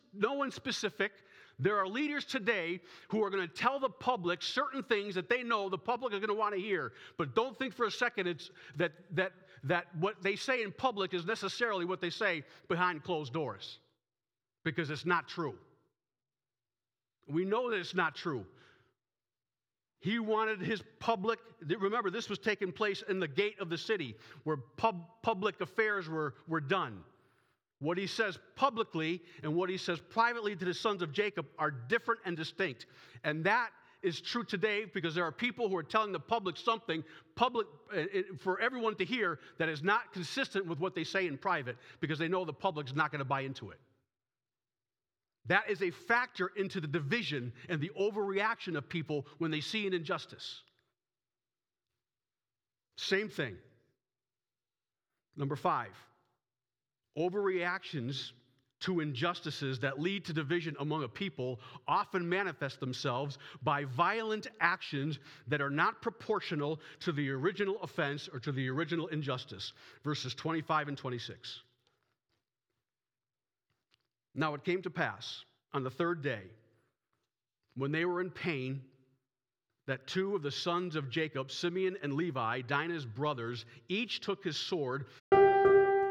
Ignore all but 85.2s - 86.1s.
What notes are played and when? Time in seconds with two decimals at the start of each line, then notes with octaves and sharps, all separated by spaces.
85.32 G4
85.65 G4